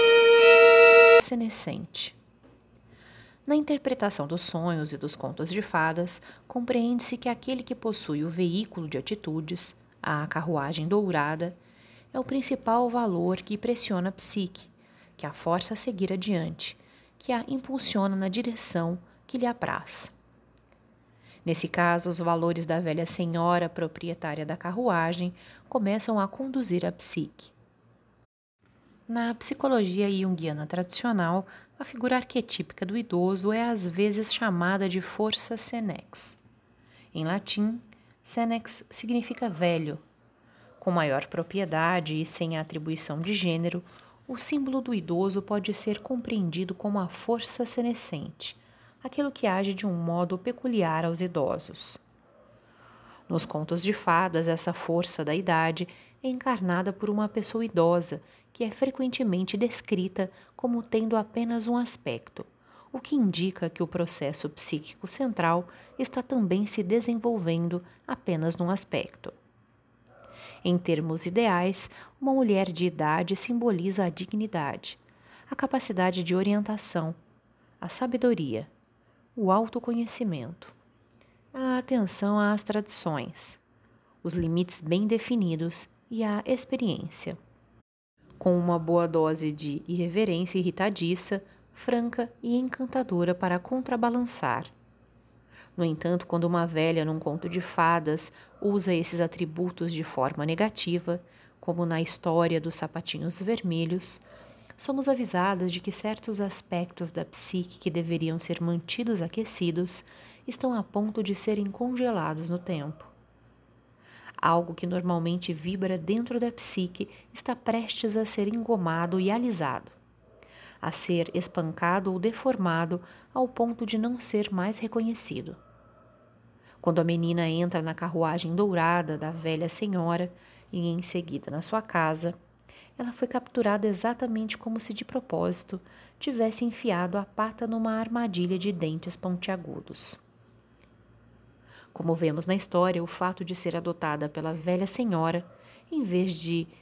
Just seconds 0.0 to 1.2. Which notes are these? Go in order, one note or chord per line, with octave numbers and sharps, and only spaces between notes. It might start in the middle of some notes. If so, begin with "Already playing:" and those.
Already playing: A#4 D#5
E5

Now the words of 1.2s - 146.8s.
senescente. Na interpretação dos sonhos e dos contos de fadas, compreende-se que aquele que possui o veículo de atitudes, a carruagem dourada, é o principal valor que pressiona a psique, que a força a seguir adiante, que a impulsiona na direção que lhe apraz. Nesse caso, os valores da velha senhora proprietária da carruagem começam a conduzir a psique. Na psicologia junguiana tradicional, a figura arquetípica do idoso é às vezes chamada de força senex. Em latim, senex significa velho. Com maior propriedade e sem atribuição de gênero, o símbolo do idoso pode ser compreendido como a força senescente aquilo que age de um modo peculiar aos idosos. Nos contos de fadas, essa força da idade é encarnada por uma pessoa idosa, que é frequentemente descrita como tendo apenas um aspecto, o que indica que o processo psíquico central está também se desenvolvendo apenas num aspecto. Em termos ideais, uma mulher de idade simboliza a dignidade, a capacidade de orientação, a sabedoria, o autoconhecimento, a atenção às tradições, os limites bem definidos e a experiência. Com uma boa dose de irreverência irritadiça, franca e encantadora para contrabalançar. No entanto, quando uma velha num conto de fadas usa esses atributos de forma negativa, como na história dos sapatinhos vermelhos, somos avisadas de que certos aspectos da psique que deveriam ser mantidos aquecidos estão a ponto de serem congelados no tempo. Algo que normalmente vibra dentro da psique está prestes a ser engomado e alisado, a ser espancado ou deformado ao ponto de não ser mais reconhecido. Quando a menina entra na carruagem dourada da velha senhora e em seguida na sua casa, ela foi capturada exatamente como se de propósito tivesse enfiado a pata numa armadilha de dentes pontiagudos. Como vemos na história, o fato de ser adotada pela velha senhora, em vez de